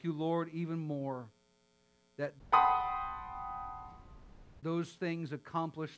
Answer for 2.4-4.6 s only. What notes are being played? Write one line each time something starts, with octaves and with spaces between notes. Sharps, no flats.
F#5 G5 A5 B5 C6 D#6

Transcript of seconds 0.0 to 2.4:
you, Lord, even more that